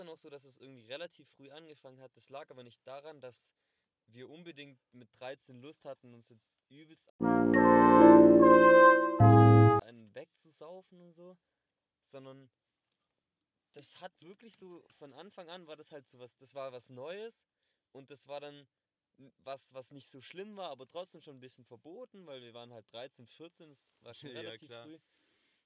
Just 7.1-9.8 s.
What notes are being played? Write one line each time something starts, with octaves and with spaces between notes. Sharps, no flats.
A#1 A#3
D4 A4 C5 A#6
E4 F4 D5
C5
C2 A2 G#4 F5